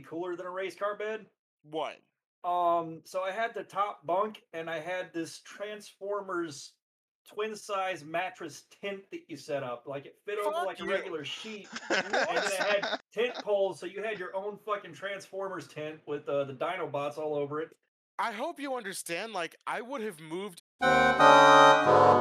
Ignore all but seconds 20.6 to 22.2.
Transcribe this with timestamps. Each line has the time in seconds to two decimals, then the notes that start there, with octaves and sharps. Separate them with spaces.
20.82 D#2 C4 F#5 G5
21.19 D3 C#4 D4 D#5 G5 D#6
21.86 G#2 B2 D3 G#3 B3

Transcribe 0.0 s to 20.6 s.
cooler than a race car bed. What? Um, so I had the top bunk and I had this Transformers twin size mattress tent that you set up. Like it fit over Fuck like a regular sheet. and then it had tent poles, so you had your own fucking Transformers tent with uh, the Dinobots all over it. I hope you understand. Like, I would have moved